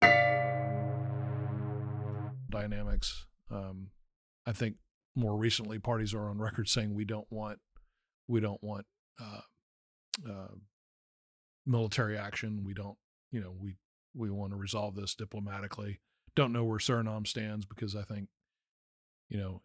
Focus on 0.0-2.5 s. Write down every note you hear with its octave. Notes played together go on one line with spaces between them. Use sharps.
G#2 C3 D5 F5 B6 C#7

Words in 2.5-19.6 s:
dynamics, um, I think more recently parties are on record saying we don't want we don't want uh, uh, military action. We don't, you know, we we want to resolve this diplomatically. Don't know where Suriname stands because I think you know,